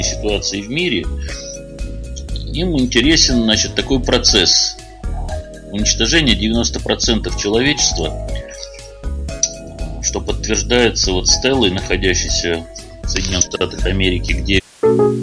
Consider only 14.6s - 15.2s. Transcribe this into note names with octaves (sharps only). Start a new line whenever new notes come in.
B2 A3 C#4 F#4 A4
G#4